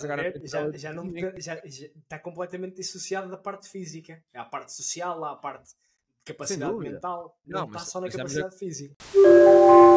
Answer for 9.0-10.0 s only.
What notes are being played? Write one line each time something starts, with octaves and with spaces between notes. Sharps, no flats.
G4
F4 D5
G5
C6